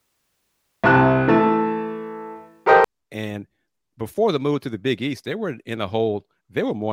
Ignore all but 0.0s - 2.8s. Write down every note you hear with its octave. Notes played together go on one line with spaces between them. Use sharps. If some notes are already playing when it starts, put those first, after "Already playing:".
C2 C3 A5 F#6
E3 A3 A5
G4 A4 A#4 C5 D#5 G5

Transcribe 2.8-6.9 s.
And before the move to the Big East, they were in the whole, they were more